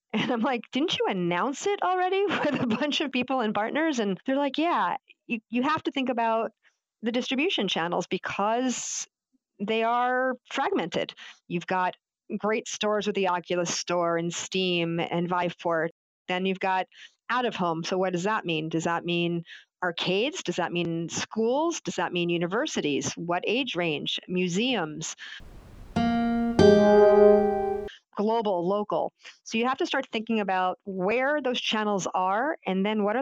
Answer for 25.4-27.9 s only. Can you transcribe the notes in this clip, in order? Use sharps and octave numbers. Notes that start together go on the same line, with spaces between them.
A#3
G#3 G4